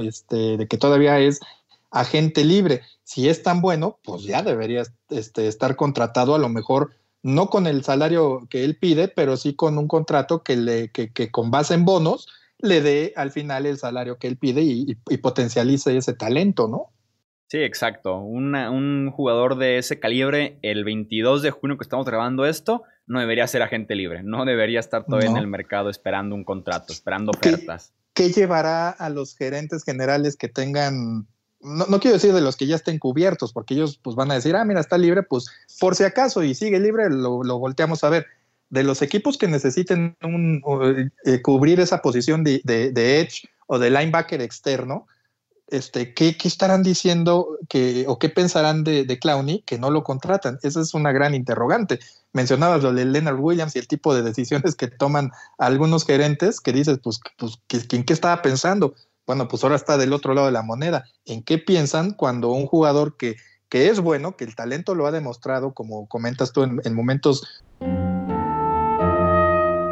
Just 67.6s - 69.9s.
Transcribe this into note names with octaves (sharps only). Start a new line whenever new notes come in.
F#2 C4
D#2 A4
F2 E4 D#5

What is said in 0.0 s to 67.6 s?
Este, de que todavía es agente libre. Si es tan bueno, pues ya debería este, estar contratado a lo mejor no con el salario que él pide, pero sí con un contrato que, le, que, con base en bonos le dé al final el salario que él pide y, potencialice ese talento, ¿no? Sí, exacto. un jugador de ese calibre, el 22 de junio que estamos grabando esto, no debería ser agente libre, no debería estar todavía en el mercado esperando un contrato, esperando ofertas. ¿Qué llevará a los gerentes generales que tengan no, quiero decir de los que ya estén cubiertos, porque ellos pues van a decir, ah, mira, está libre, pues por si acaso y sigue libre, lo, volteamos a ver. De los equipos que necesiten eh, cubrir esa posición de, edge o de linebacker externo, este, ¿qué, estarán diciendo que, o qué pensarán de, de, Clowney que no lo contratan? Esa es una gran interrogante. Mencionabas lo de Leonard Williams y el tipo de decisiones que toman algunos gerentes que dices, pues, pues ¿en qué estaba pensando? Bueno, pues ahora está del otro lado de la moneda. ¿En qué piensan cuando un jugador que, que es bueno, que el talento lo ha demostrado, como comentas tú, en, momentos